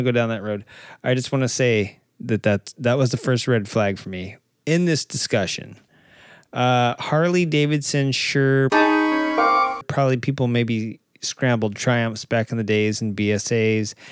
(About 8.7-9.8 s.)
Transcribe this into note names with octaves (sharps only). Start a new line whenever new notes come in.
D#4 G#4 A5 B5 C#6
C#4
C4 A#4 F5 C#6 D6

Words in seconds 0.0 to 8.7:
go down that road. I just want to say that that that was the first red flag for me in this discussion. Uh, Harley Davidson, sure,